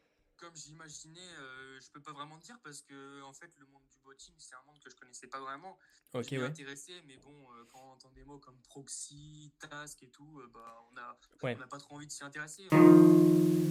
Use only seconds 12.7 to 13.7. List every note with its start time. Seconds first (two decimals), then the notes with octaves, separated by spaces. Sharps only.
12.72 D#3 F3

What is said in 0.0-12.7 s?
comme j'imaginais, euh, je peux pas vraiment dire parce que en fait le monde du botting c'est un monde que je connaissais pas vraiment. Ok, Je ouais. intéressé, mais bon, euh, quand on entend des mots comme proxy, task et tout, euh, bah on a on n'a pas trop envie de s'y intéresser.